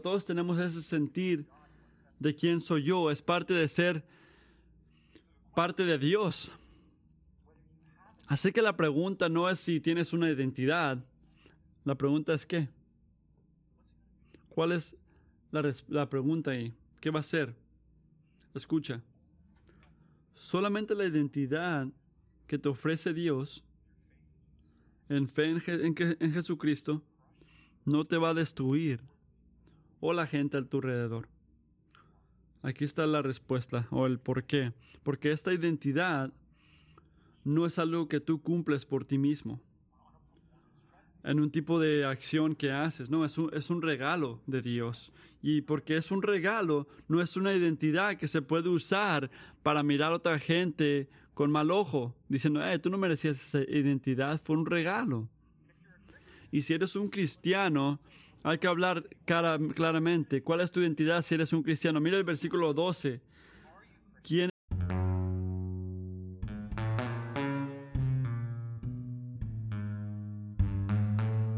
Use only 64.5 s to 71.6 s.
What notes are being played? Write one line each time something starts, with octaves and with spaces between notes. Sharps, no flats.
F#2
F2
F#2
A2
G#2
G#2
A2
B2
A#2
C#3
C3
A#2
B2
A2
G#2
G2
G#2
A2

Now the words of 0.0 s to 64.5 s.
todos tenemos ese sentir de quién soy yo. Es parte de ser parte de Dios. Así que la pregunta no es si tienes una identidad. La pregunta es qué. ¿Cuál es la, la pregunta ahí? ¿Qué va a ser? Escucha. Solamente la identidad que te ofrece Dios en fe en, Jesucristo no te va a destruir o la gente a tu alrededor. Aquí está la respuesta o el por qué. Porque esta identidad no es algo que tú cumples por ti mismo. En un tipo de acción que haces, no, es un, es un regalo de Dios. Y porque es un regalo, no es una identidad que se puede usar para mirar a otra gente con mal ojo, diciendo, eh, tú no merecías esa identidad, fue un regalo. Y si eres un cristiano, hay que hablar claramente. ¿Cuál es tu identidad si eres un cristiano? Mira el versículo 12. ¿Quién